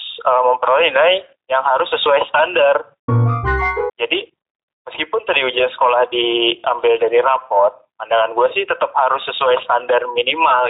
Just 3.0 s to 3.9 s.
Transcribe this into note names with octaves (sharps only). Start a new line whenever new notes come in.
A#2 B3 D4 A#4 C#6
F5 D6 D#6
C2 G4 C6 F#6 A#6
F#5 A#5 C#6 C7
G#4 A#4 B4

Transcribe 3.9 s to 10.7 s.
Jadi meskipun tadi ujian sekolah diambil dari raport, pandangan gue sih tetap harus sesuai standar minimal